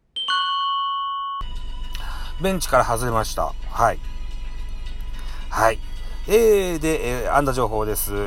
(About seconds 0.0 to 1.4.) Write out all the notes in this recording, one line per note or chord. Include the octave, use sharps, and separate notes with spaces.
G7
C#6 F#6 F#7